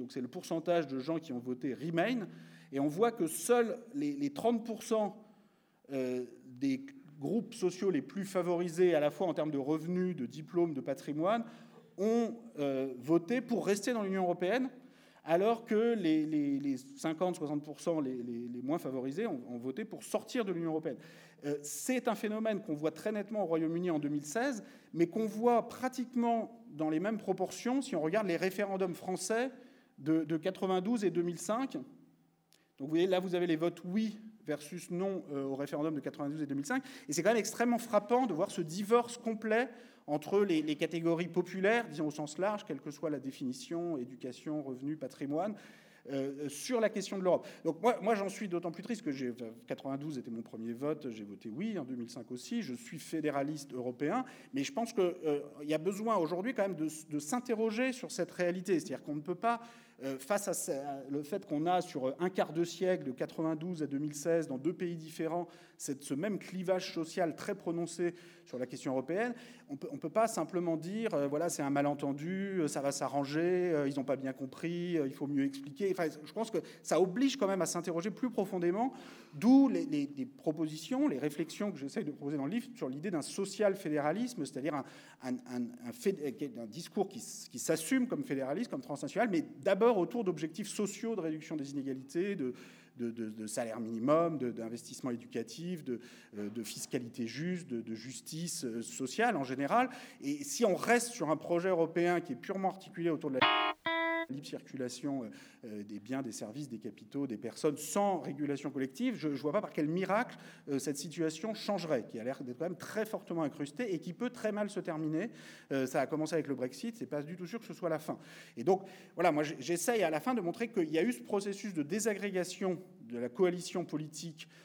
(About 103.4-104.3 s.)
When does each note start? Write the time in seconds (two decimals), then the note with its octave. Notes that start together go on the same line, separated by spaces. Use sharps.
103.42 D#4 F4 F#4 G#4
103.86 E4